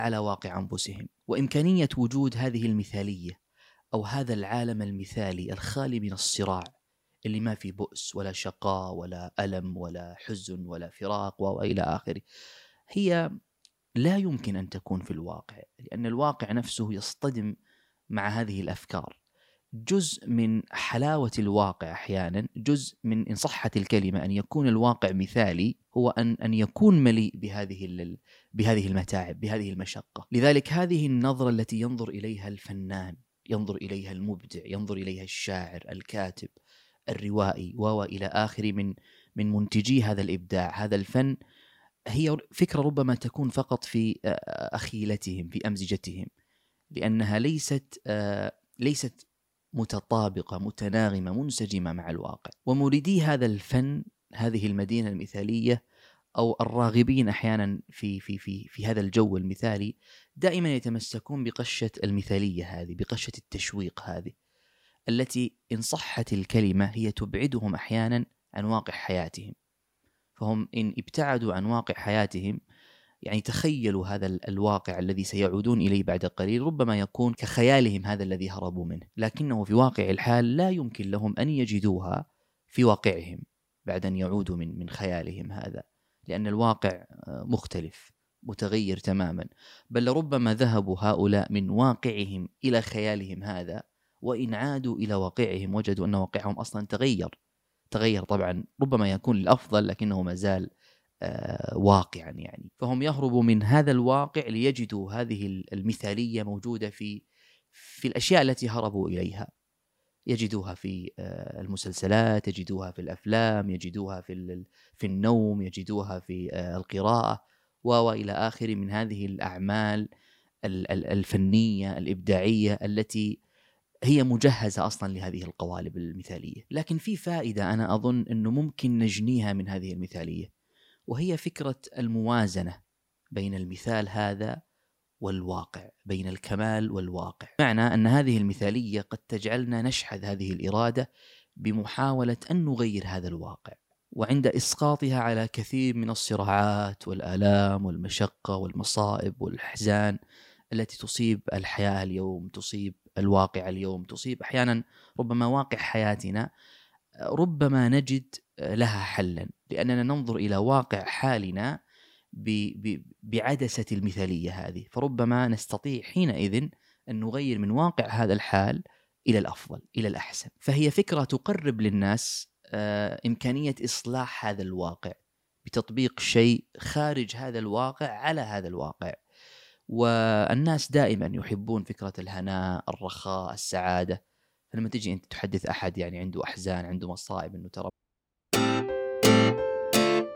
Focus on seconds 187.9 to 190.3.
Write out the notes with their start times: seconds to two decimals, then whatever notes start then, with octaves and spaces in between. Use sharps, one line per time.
188.53 A2 G3 C4 G4
188.88 C5
189.23 A2 G3 C4 A4
189.58 C5
189.93 D3 A3 F4 D5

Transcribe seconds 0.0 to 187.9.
على واقع أنفسهم. وإمكانية وجود هذه المثالية أو هذا العالم المثالي الخالي من الصراع اللي ما في بؤس ولا شقاء ولا ألم ولا حزن ولا فراق وإلى آخره. هي لا يمكن أن تكون في الواقع لأن الواقع نفسه يصطدم مع هذه الأفكار. جزء من حلاوة الواقع أحيانا جزء من إن صحت الكلمة أن يكون الواقع مثالي هو أن أن يكون مليء بهذه بهذه المتاعب بهذه المشقة. لذلك هذه النظرة التي ينظر إليها الفنان ينظر إليها المبدع ينظر إليها الشاعر الكاتب الروائي والى اخره من من منتجي هذا الإبداع هذا الفن. هي فكرة ربما تكون فقط في أخيلتهم في أمزجتهم لأنها ليست ليست متطابقة متناغمة منسجمة مع الواقع. ومريدي هذا الفن هذه المدينة المثالية أو الراغبين أحيانا في في في في هذا الجو المثالي دائما يتمسكون بقشة المثالية هذه بقشة التشويق هذه. التي إن صحت الكلمة هي تبعدهم أحيانا عن واقع حياتهم. فهم إن ابتعدوا عن واقع حياتهم يعني تخيلوا هذا الواقع الذي سيعودون إليه بعد قليل ربما يكون كخيالهم هذا الذي هربوا منه. لكنه في واقع الحال لا يمكن لهم أن يجدوها في واقعهم بعد أن يعودوا من من خيالهم هذا لأن الواقع مختلف متغير تماما. بل لربما ذهبوا هؤلاء من واقعهم إلى خيالهم هذا وإن عادوا إلى واقعهم وجدوا أن واقعهم أصلا تغير. تغير طبعا ربما يكون للافضل لكنه ما زال آه، واقعا يعني. فهم يهربوا من هذا الواقع ليجدوا هذه المثالية موجودة في في الأشياء التي هربوا إليها. يجدوها في آه، المسلسلات يجدوها في الأفلام يجدوها في في النوم يجدوها في آه، القراءة وإلى آخره من هذه الأعمال الفنية الإبداعية التي هي مجهزة أصلا لهذه القوالب المثالية، لكن في فائدة أنا أظن إنه ممكن نجنيها من هذه المثالية وهي فكرة الموازنة بين المثال هذا والواقع، بين الكمال والواقع، معنى أن هذه المثالية قد تجعلنا نشحذ هذه الإرادة بمحاولة أن نغير هذا الواقع. وعند إسقاطها على كثير من الصراعات والآلام والمشقة والمصائب والأحزان التي تصيب الحياة اليوم تصيب الواقع اليوم تصيب أحيانا ربما واقع حياتنا ربما نجد لها حلا لأننا ننظر إلى واقع حالنا بعدسة المثالية هذه فربما نستطيع حينئذ أن نغير من واقع هذا الحال إلى الأفضل إلى الأحسن. فهي فكرة تقرب للناس آه، إمكانية إصلاح هذا الواقع بتطبيق شيء خارج هذا الواقع على هذا الواقع. والناس دائما يحبون فكرة الهناء الرخاء السعادة. فلما تجي أنت تحدث أحد يعني عنده أحزان عنده مصائب إنه ترى